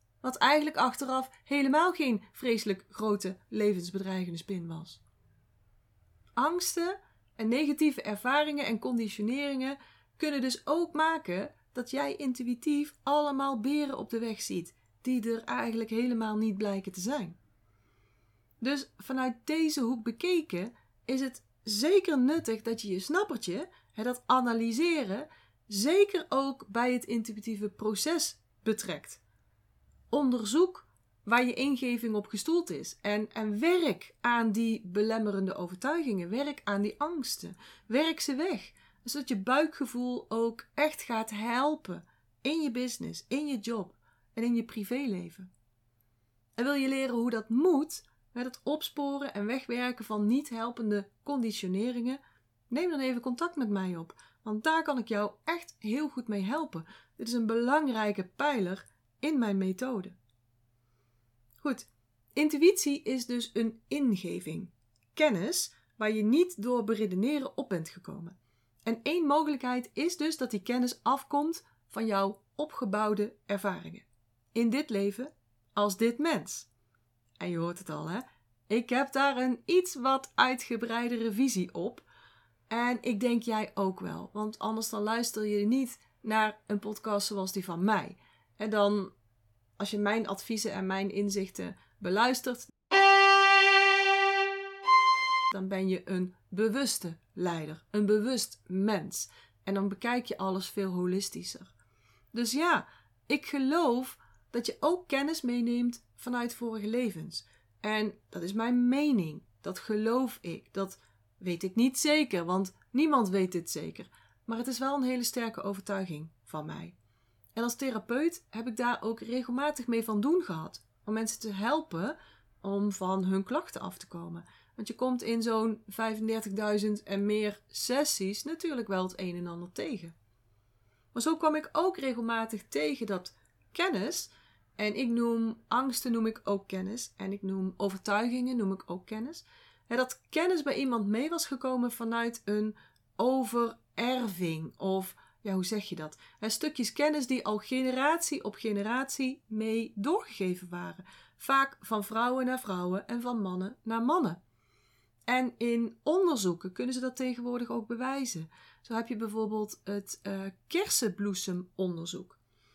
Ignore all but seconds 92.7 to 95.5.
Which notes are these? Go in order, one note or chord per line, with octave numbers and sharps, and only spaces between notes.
G4
C6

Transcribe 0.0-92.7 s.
Wat eigenlijk achteraf helemaal geen vreselijk grote levensbedreigende spin was. Angsten en negatieve ervaringen en conditioneringen kunnen dus ook maken dat jij intuïtief allemaal beren op de weg ziet, die er eigenlijk helemaal niet blijken te zijn. Dus vanuit deze hoek bekeken is het zeker nuttig dat je je snappertje, dat analyseren, zeker ook bij het intuïtieve proces betrekt. Onderzoek waar je ingeving op gestoeld is. En, en werk aan die belemmerende overtuigingen. Werk aan die angsten. Werk ze weg. Zodat je buikgevoel ook echt gaat helpen in je business, in je job en in je privéleven. En wil je leren hoe dat moet, met het opsporen en wegwerken van niet helpende conditioneringen, neem dan even contact met mij op, want daar kan ik jou echt heel goed mee helpen. Dit is een belangrijke pijler in mijn methode. Goed, intuïtie is dus een ingeving, kennis waar je niet door beredeneren op bent gekomen. En één mogelijkheid is dus dat die kennis afkomt van jouw opgebouwde ervaringen. In dit leven als dit mens. En je hoort het al, hè? Ik heb daar een iets wat uitgebreidere visie op. En ik denk jij ook wel. Want anders dan luister je niet naar een podcast zoals die van mij. En dan, als je mijn adviezen en mijn inzichten beluistert,